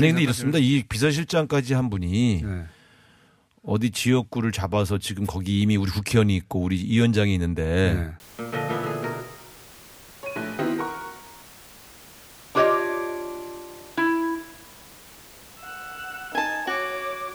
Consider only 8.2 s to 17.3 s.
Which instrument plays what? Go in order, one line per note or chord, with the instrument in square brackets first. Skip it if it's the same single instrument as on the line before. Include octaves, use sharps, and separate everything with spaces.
[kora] A#2
A#2 D3 F3 D#5
A#2 E3 B3 E4
D3 G#4
B2 A#4
[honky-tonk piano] C#5 D#7
A#1 A3 F#6
D#3 B3 C4 D#4 E4 F#4
A#4 F#5 C#6
[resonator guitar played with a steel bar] D4 F4 G4 C5 C#5 D#5
E4
[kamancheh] F#5 E6
[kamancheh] D#4 [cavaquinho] G#5 A5
[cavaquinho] F#4 [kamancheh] C#5 D6